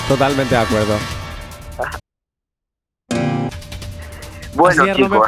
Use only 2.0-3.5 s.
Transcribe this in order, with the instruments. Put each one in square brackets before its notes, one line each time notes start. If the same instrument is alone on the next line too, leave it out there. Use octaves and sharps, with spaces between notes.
[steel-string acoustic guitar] A#2 G3 [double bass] D3 C4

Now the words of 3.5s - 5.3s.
Bueno, Asier, no me chicos.